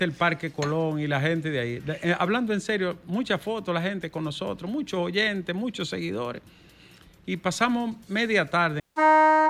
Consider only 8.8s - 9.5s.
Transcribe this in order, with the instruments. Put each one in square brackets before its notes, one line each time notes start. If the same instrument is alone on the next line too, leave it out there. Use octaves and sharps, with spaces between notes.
[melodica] D#4